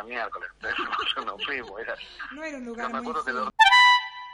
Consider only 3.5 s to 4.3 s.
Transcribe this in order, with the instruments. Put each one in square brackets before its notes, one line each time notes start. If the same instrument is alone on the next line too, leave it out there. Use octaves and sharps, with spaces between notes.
[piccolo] A5
G5
B5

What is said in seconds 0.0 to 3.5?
miércoles. Nos fuimos, era... No era un lugar me muy fino.